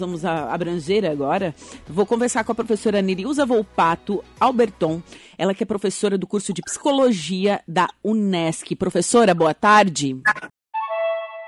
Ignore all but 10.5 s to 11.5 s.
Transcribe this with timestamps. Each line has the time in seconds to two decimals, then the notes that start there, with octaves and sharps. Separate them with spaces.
10.74 A5
10.82 C#6
10.89 E5